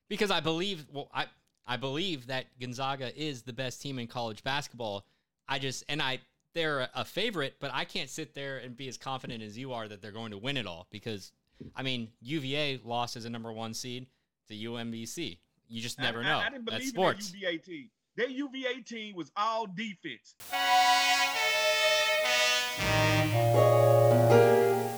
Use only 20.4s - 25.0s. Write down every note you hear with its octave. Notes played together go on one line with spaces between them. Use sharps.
C#4 F#5 B5
A4 D#5
B3
A1 D#3 G3
A#2
G#4 C#5 D#5
E2
A#3 G4 G#4